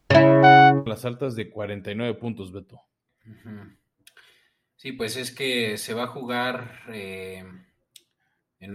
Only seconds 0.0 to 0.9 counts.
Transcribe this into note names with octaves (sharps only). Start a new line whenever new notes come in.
C#3 E4
F#5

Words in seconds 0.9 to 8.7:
las altas de 49 puntos, Beto. Sí, pues es que se va a jugar eh, en